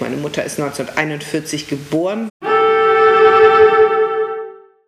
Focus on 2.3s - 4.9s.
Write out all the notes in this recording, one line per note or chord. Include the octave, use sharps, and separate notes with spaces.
G4 A4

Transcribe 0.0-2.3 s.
Meine Mutter ist 1941 geboren